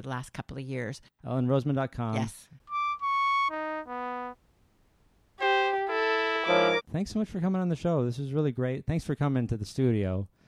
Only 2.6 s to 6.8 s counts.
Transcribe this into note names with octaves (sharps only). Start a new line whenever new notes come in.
D6
C#6
D#4
B3
G4 C5
E4 A4
G#2 F3 A#4 C#5 D6